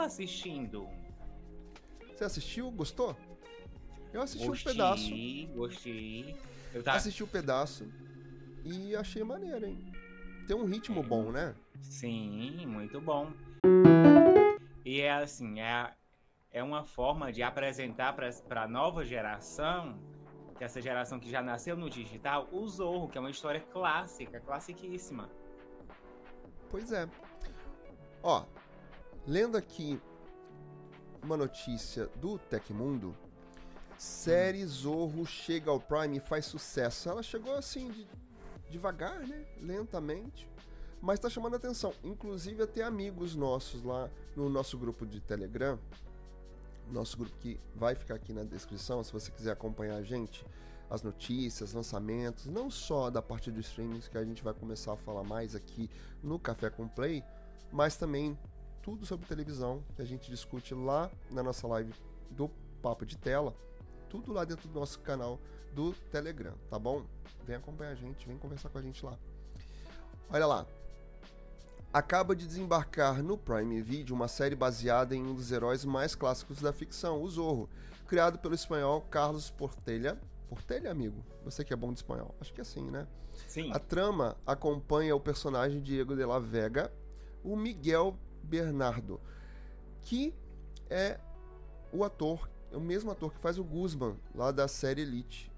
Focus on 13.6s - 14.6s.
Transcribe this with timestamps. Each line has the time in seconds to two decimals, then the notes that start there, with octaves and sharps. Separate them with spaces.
13.64 F#3
13.84 E3
14.04 D4
14.16 E4
14.26 F#4
14.36 G#4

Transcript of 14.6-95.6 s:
E é assim, é, é uma forma de apresentar para a nova geração, essa geração que já nasceu no digital, o Zorro, que é uma história clássica, classiquíssima. Pois é. Ó, lendo aqui uma notícia do Tecmundo, série Zorro chega ao Prime e faz sucesso. Ela chegou assim de, devagar, né? Lentamente, mas tá chamando atenção. Inclusive até amigos nossos lá no nosso grupo de Telegram nosso grupo que vai ficar aqui na descrição, se você quiser acompanhar a gente, as notícias, lançamentos, não só da parte do streaming que a gente vai começar a falar mais aqui no Café com Play, mas também tudo sobre televisão que a gente discute lá na nossa live do Papo de Tela, tudo lá dentro do nosso canal do Telegram, tá bom? Vem acompanhar a gente, vem conversar com a gente lá. Olha lá, acaba de desembarcar no Prime Video uma série baseada em um dos heróis mais clássicos da ficção, o Zorro, criado pelo espanhol Carlos Portelha. Portelha, amigo? Você que é bom de espanhol. Acho que é assim, né? Sim. A trama acompanha o personagem Diego de la Vega, o Miguel Bernardo, que é o ator, é o mesmo ator que faz o Guzman lá da série Elite.